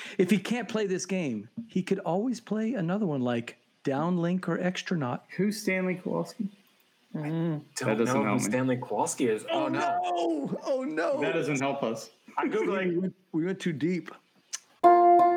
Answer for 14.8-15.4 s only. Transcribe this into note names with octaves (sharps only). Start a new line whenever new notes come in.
A#3 F4
F4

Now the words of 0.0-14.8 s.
If he can't play this game, he could always play another one like Downlink or Xtronaut. Who's Stanley Kowalski? Don't That doesn't know who help me. Stanley Kowalski is. Oh, no. Oh, oh no. That doesn't help us. I'm we, googling. went, we went too deep.